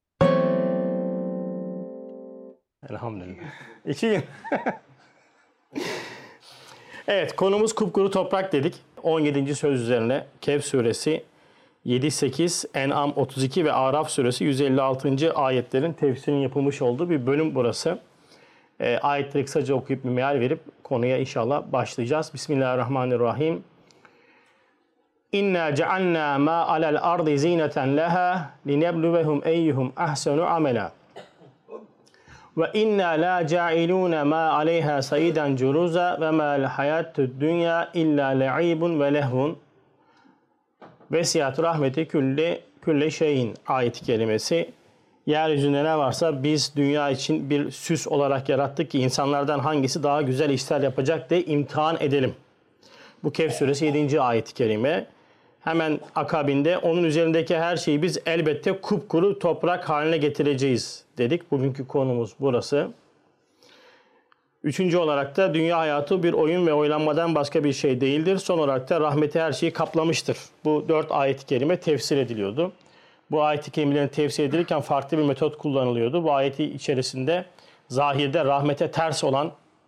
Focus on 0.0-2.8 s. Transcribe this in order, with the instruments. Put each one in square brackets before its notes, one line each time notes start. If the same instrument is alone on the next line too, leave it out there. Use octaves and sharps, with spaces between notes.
[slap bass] E3 F#3 B3 [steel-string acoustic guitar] G3 A3 C4 [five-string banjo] C#5